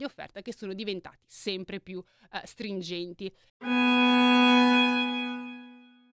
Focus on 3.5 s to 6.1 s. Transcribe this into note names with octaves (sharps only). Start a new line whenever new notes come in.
B3 G#5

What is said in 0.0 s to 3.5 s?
offerta che sono diventati sempre più uh, stringenti.